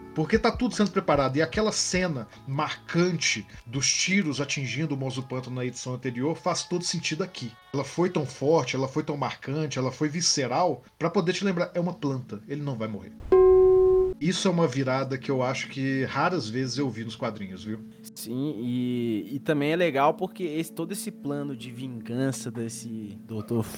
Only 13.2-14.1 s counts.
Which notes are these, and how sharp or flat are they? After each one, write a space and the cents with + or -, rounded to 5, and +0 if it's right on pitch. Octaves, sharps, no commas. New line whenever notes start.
F#4 +15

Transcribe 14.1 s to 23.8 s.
Isso é uma virada que eu acho que raras vezes eu vi nos quadrinhos, viu? Sim, e, e também é legal porque esse, todo esse plano de vingança desse doutor,